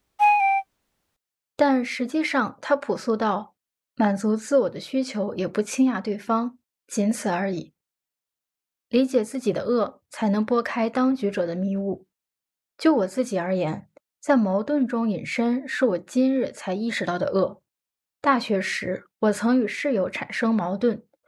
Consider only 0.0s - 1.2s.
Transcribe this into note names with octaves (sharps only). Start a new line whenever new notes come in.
G#5
G5